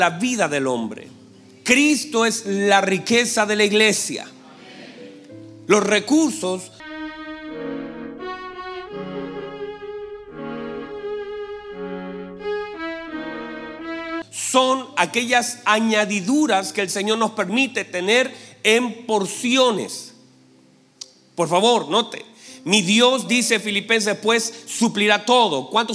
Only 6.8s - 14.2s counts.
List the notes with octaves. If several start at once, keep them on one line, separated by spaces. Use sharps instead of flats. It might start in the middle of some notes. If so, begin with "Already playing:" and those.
Already playing: D#4
E3 A#3 C#4
F#4
F#4
D#3 F#3 C#4 G#4
D#3 A#3 C#4 G#4
F#3 C#4
G#4
E4
E3 A#3 C#4 D#4
E4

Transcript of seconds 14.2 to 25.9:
son aquellas añadiduras que el Señor nos permite tener en porciones. Por favor, note, mi Dios dice Filipenses, pues suplirá todo. ¿Cuánto